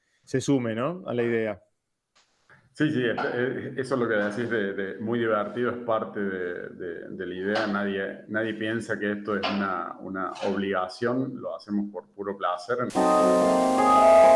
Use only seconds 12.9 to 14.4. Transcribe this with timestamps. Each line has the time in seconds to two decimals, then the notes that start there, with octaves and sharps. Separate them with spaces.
12.95 F#3 C4 D#4 A4
13.19 F#3 C4 A4
13.41 A#3 G4 F5
13.77 G#4 C#5
13.94 C#5 E5
14.22 A#4 C5 G#5